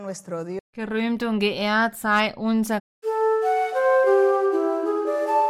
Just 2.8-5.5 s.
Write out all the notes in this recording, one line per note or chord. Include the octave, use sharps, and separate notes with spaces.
A4
F#5
C5
G4
E4
G#4
D5
A5